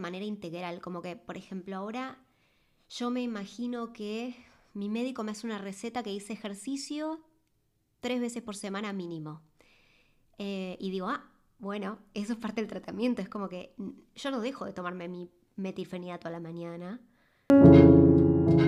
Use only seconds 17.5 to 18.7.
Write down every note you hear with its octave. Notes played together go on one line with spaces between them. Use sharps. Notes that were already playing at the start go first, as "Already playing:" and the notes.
Already playing: C#4
F2 C#3 E3
C#3 E3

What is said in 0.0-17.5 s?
manera integral. Como que, por ejemplo, ahora yo me imagino que mi médico me hace una receta que dice ejercicio tres veces por semana mínimo. Eh, y digo, ah, bueno, eso es parte del tratamiento. Es como que yo no dejo de tomarme mi metilfenidato a la mañana.